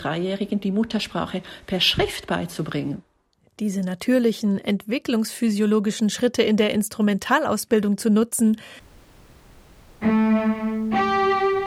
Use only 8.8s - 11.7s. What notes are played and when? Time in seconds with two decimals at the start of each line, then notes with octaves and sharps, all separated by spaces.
10.02 A3
10.95 G4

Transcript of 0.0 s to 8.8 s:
Dreijährigen die Muttersprache per Schrift beizubringen. Diese natürlichen entwicklungsphysiologischen Schritte in der Instrumentalausbildung zu nutzen,